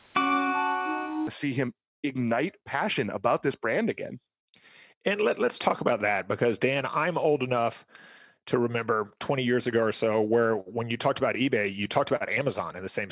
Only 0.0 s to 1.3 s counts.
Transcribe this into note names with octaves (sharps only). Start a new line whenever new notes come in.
C#4 F#4 D6
A5
D#4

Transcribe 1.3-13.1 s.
to see him ignite passion about this brand again. And let, let's talk about that because Dan, I'm old enough to remember 20 years ago or so where when you talked about ebay you talked about amazon in the same